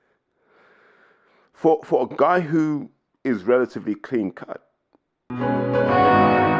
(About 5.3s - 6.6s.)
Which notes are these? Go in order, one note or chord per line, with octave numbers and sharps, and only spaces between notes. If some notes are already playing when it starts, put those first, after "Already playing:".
Already playing: B2
G#3 C#4 B4
B2
G#3 C#4 B4
G#1 F#4
G#2 D#3 B3 D#4
G#1
D#3 B3 D#4